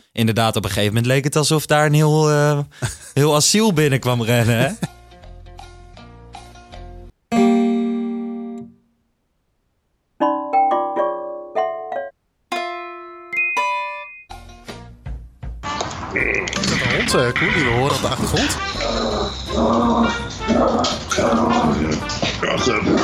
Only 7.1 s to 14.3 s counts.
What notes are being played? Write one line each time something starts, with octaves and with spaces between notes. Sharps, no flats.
G3 A#3
C#4 D#4 D5 B5 C6
A#4 G5
F4 D5 C6 D6
F4 G#4 C#5 D5 C#6
A4 E5 F#5 C6
C#5 F5
F4 E5
C7 D#7
D5 B5